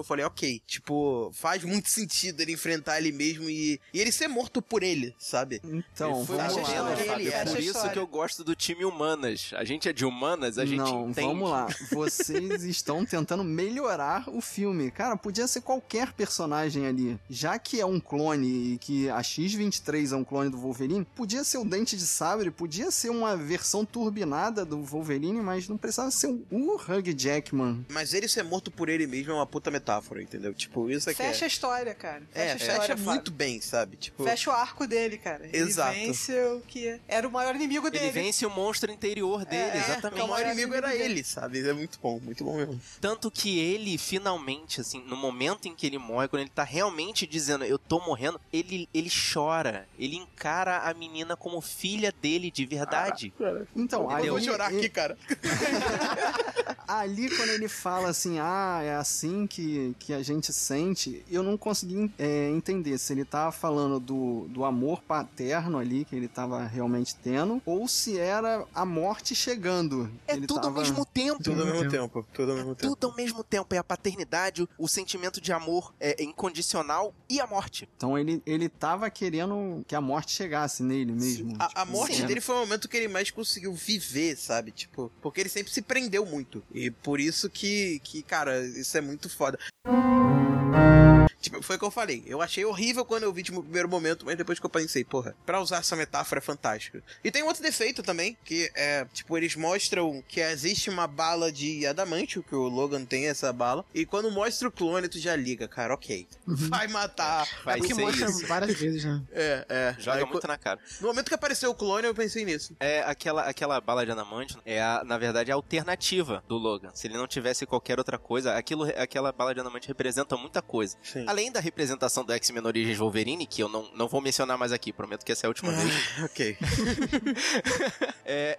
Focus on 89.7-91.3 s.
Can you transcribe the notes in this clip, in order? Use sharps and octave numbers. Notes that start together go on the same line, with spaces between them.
B3 C4
C#3
B1 D#3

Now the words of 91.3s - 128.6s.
Tipo, foi o que eu falei. Eu achei horrível quando eu vi, tipo, no primeiro momento, mas depois que eu pensei, porra, pra usar essa metáfora é fantástico. E tem outro defeito também, que é, tipo, eles mostram que existe uma bala de adamantio, que o Logan tem essa bala, e quando mostra o clone, tu já liga, cara, ok. Vai matar. Vai É porque ser mostra isso. várias vezes, né? É, é. Joga Aí, muito na cara. No momento que apareceu o clone, eu pensei nisso. É aquela, aquela bala de adamantio é a, na verdade a alternativa do Logan. Se ele não tivesse qualquer outra coisa, aquilo, aquela bala de adamantio representa muita coisa. Sim. Além da representação do X-Men Origins Wolverine, que eu não, não vou mencionar mais aqui, prometo que essa é a última vez. ok. é,